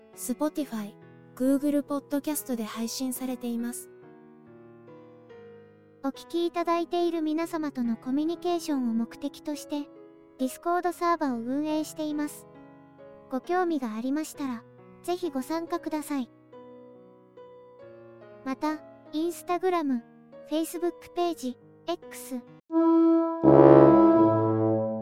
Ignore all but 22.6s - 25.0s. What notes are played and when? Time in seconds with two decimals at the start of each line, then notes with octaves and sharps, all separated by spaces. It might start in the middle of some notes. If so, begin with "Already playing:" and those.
22.72 E4
23.44 C#2 E4
24.16 A2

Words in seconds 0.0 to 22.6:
Spotify、Google Podcast で配信されています。お聞きいただいている皆様とのコミュニケーションを目的として、Discord サーバーを運営しています。ご興味がありましたら、ぜひご参加ください。また、Instagram、Facebook ページ、X、